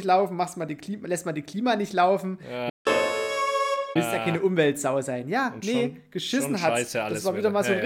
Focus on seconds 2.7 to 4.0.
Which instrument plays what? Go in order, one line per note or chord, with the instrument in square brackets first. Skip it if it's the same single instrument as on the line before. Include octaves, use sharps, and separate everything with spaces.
[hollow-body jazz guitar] A4 C5 D#5 [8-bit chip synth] C#5 C#6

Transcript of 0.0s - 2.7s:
laufen, machst mal die Klima, lässt mal die Klima nicht laufen, Ja.